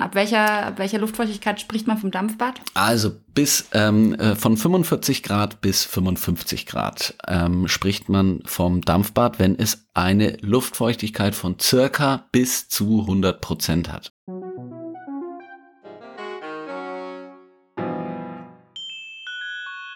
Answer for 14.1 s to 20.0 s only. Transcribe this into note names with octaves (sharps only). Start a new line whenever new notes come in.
F#3
F#4
B2
E4
F#5
C#4
F4
G5
G#2 C3 F3 G3 G#3
C3 A#3
G#3 F#4
D#3
F#3 C#4
G2 B2 E3 F3
G7
E7
F#6
G#6
C#6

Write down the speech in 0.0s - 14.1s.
Ab welcher, ab welcher Luftfeuchtigkeit spricht man vom Dampfbad? Also bis ähm, äh, von 45 Grad bis 55 Grad ähm, spricht man vom Dampfbad, wenn es eine Luftfeuchtigkeit von circa bis zu 100 Prozent hat.